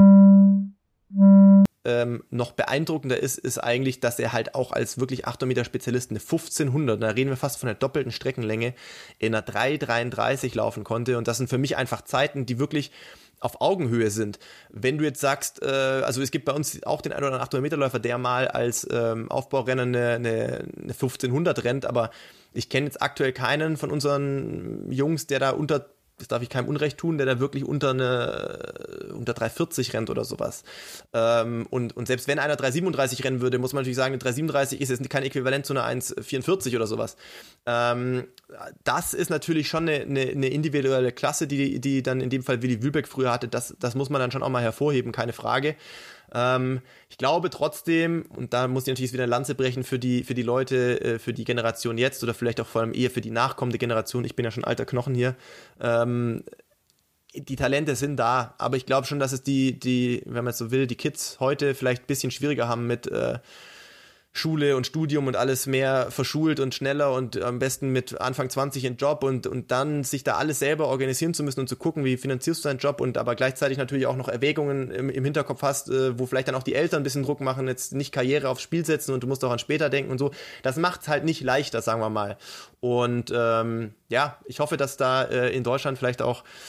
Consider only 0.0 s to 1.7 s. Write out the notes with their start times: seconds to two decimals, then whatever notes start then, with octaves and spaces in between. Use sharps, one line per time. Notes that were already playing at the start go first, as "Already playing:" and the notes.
Already playing: G3
1.13 G3